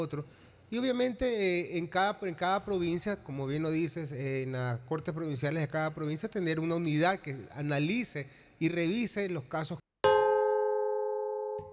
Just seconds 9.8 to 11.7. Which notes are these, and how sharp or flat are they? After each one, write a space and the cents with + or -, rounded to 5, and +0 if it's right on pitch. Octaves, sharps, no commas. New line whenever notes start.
G#4 +30 C5 +0 A5 -10